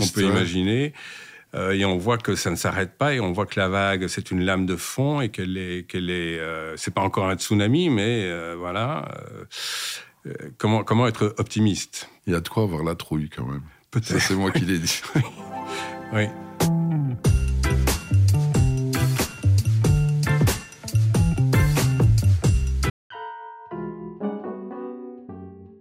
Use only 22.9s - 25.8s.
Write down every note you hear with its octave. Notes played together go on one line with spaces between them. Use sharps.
A4 F5 A#5 B5 F#6 G6
C2 E3 G#3 F4 F#4 B5
G3 G#3 C#4 D#4 D5 F#5
G3 A3 B3 F#4
B3 C#4 F#4 G4
F#2 A3 G4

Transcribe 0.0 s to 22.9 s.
ce qu'on peut imaginer. Et on voit que ça ne s'arrête pas et on voit que la vague c'est une lame de fond et qu'elle est qu'elle est c'est pas encore un tsunami mais voilà comment comment être optimiste? Il y a de quoi avoir la trouille quand même. Peut-être. C'est moi qui l'ai dit. Oui.